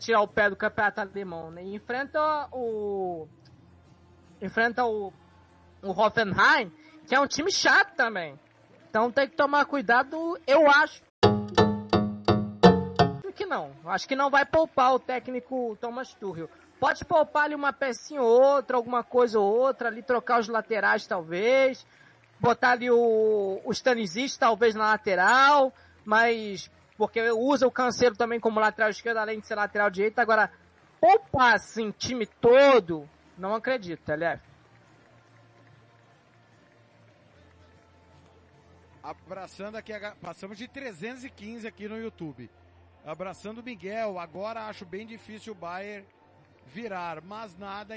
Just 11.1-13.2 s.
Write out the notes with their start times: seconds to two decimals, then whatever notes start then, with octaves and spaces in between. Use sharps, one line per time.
11.23 G#2 G#4
11.58 G#2 A4
11.93 G#2
12.28 G#2
12.64 F#2 C#3 A4
12.99 C#3